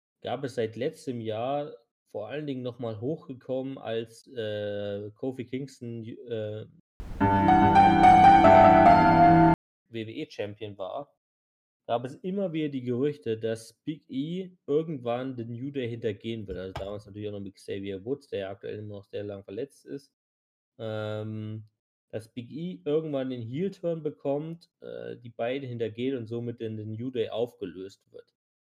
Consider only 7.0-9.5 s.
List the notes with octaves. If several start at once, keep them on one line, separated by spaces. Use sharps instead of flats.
G2
E3
F#5
G2
G5
E3
G2 F#5
E3 G5
G2 E5
E3 E5
E2 F5
E2
E3